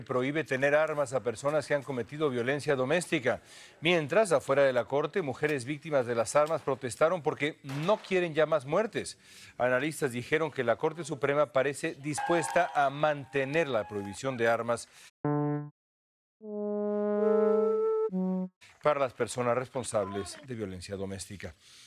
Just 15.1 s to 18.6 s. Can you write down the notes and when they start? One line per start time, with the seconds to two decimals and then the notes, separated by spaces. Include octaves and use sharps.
15.24 D3
16.43 G#3
17.17 A4
18.11 F#3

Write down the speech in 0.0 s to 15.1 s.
prohíbe tener armas a personas que han cometido violencia doméstica. Mientras, afuera de la Corte, mujeres víctimas de las armas protestaron porque no quieren ya más muertes. Analistas dijeron que la Corte Suprema parece dispuesta a mantener la prohibición de armas